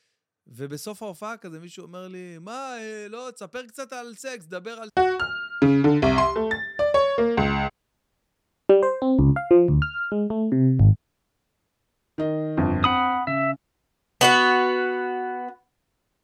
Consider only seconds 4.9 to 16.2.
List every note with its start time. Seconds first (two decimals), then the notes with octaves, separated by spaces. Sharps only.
4.97 F#4
5.20 F6
5.62 C#3
5.84 D3
6.02 C2
6.18 C6
6.36 A3
6.51 A6
6.79 D5
6.94 C#5
7.18 A#3
7.37 C#2
8.69 G3
8.83 C5
9.02 C4
9.19 C#2
9.36 F5
9.51 F3
9.68 D2
9.82 F6
10.12 G#3
10.30 A3
10.52 C3
10.80 G#1
12.18 D#3 D#5
12.57 G1 F2
12.84 C4 F#5 B5 D#6
13.27 C#3 E5
14.21 B3 F#4 B4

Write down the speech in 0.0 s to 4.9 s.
ובסוף ההופעה כזה מישהו אומר לי, מה, אה, לא, תספר קצת על סקס, דבר על